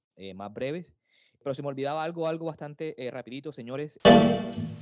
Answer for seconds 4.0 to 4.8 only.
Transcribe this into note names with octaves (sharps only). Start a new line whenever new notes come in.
G3 A3 A#3 E4 A4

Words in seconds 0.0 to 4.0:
eh, más breves. Pero se me olvidaba algo, algo bastante rapidito, señores.